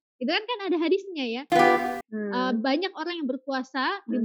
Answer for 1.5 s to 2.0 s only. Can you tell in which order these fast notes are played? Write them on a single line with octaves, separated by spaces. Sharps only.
F4 B3 G4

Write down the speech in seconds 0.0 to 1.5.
Itu kan kan ada hadisnya ya.